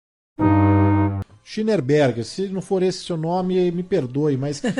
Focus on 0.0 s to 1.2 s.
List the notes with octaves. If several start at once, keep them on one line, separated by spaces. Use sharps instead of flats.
G2 D#4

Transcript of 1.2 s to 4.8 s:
Schinnerberger. Se não for esse seu nome, me perdoe, mas